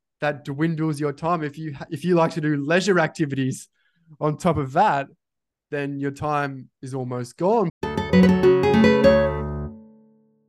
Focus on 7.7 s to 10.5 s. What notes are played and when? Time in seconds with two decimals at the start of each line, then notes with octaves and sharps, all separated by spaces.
7.83 D2 A4
7.97 A4
8.13 F#3 B4
8.23 B4
8.29 A4
8.43 C#3 F#4
8.63 G#4
8.74 A3
8.84 B4
9.04 D2 C#5